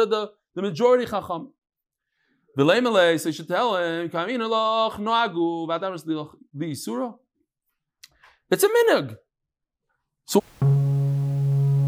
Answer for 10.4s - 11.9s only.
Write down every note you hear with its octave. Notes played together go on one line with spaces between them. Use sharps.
C#3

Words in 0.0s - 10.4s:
of the, the majority chacham? So you should tell him, It's a minug. So